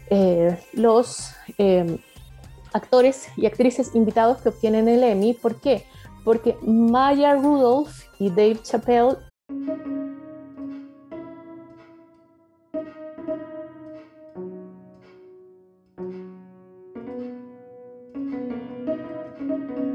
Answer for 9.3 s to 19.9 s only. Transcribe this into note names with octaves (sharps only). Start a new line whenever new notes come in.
C#4
D#4
C#4
C#4
E4
D#4
E4
D#4
F#3
F#3
A#3
B3
C#4
B3
A#3
B3
D#4
E4
C#4
D#4
B3
C#4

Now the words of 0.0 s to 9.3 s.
los actores y actrices invitados que obtienen el Emmy. ¿Por qué? porque Maya Rudolph y Dave Chappelle